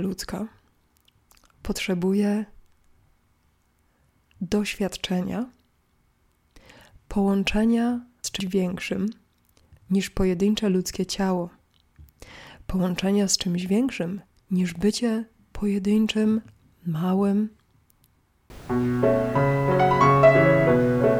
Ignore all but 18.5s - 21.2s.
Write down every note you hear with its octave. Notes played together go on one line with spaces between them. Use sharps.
B2
A3 C#4
C#3 B5
F#3 C#4
F#5
B5
C#3 C#6
E5
E3 C#4
C#5
B2 B4
A3 C#4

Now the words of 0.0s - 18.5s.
ludzka potrzebuje doświadczenia, połączenia z czymś większym niż pojedyncze ludzkie ciało, połączenia z czymś większym niż bycie pojedynczym, małym,